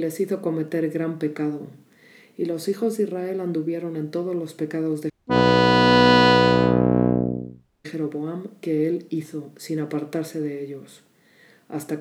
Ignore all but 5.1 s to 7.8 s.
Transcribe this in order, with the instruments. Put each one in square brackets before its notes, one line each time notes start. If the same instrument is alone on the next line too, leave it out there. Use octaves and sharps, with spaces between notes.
[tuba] B1 [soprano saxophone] B3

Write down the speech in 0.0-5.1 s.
les hizo cometer gran pecado. Y los hijos de Israel anduvieron en todos los pecados de